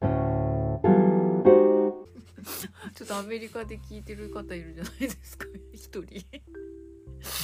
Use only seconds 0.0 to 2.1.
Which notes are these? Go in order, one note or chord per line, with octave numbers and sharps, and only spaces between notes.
D2 A2 C#4
E3 F#3 G3 B3 F4 A4
G#3 D#4 F#4 G4 C5 F#5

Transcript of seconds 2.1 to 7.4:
ちょっとアメリカで聞いてる方いるじゃないですか。一人。